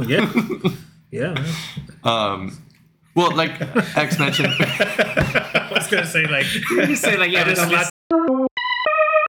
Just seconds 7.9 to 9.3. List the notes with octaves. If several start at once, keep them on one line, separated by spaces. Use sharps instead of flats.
E4
C4
B5
D#5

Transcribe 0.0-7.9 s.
Oh, yeah. Yeah. man. Um, well, like X mentioned, I was gonna say like You say like, yeah, I just don't slapped